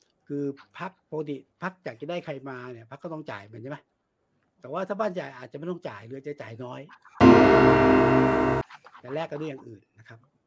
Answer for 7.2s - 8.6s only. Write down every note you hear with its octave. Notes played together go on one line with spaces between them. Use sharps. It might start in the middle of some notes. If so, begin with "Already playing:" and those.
C2 G#2 C3 F4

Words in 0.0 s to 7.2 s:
คือพักปกติพักอยากจะได้ใครมาเนี่ยพักก็ต้องจ่ายเหมือนใช่ไหมแต่ว่าถ้าบ้านใหญ่อาจจะไม่ต้องจ่ายหรือจะจ่ายน้อย